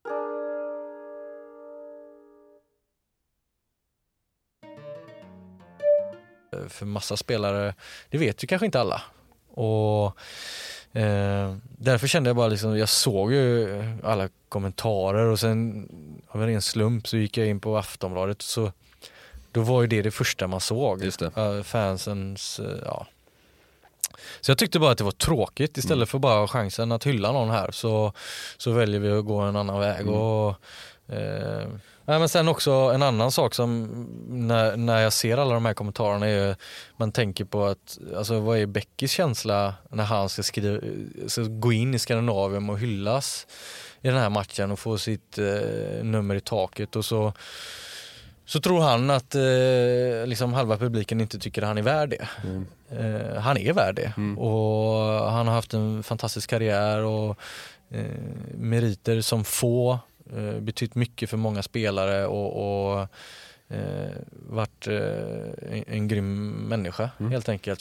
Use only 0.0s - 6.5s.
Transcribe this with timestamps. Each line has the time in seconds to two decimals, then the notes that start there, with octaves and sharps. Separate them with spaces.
0.05 D4 G#4 A#4
4.63 D#4
4.77 D3
4.95 E3
5.08 D#4
5.22 F#2
5.60 F2
5.80 D5
5.98 G2
6.13 F4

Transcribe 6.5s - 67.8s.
för massa spelare, det vet ju kanske inte alla. Och eh, därför kände jag bara liksom, jag såg ju alla kommentarer och sen av en ren slump så gick jag in på Aftonbladet så då var ju det det första man såg. Fansens, eh, ja. Så jag tyckte bara att det var tråkigt istället Mm. för bara ha chansen att hylla någon här så, så väljer vi att gå en annan väg. Mm. Och, eh, nej, men sen också en annan sak som när, när jag ser alla de här kommentarerna är man tänker på att, alltså vad är Beckys känsla när han ska, skriva, ska gå in i Skandinavien och hyllas i den här matchen och få sitt eh, nummer i taket och så så tror han att eh, liksom halva publiken inte tycker han är värd det. Eh, han är värd det och han har haft en fantastisk karriär och eh, meriter som få, eh, betytt mycket för många spelare och, och eh, varit eh, en, en grym människa helt enkelt.